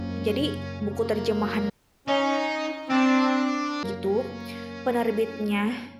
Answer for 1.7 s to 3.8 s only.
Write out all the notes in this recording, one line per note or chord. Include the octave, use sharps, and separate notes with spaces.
C#4 D#4
C4 D4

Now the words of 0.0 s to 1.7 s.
Jadi buku terjemahan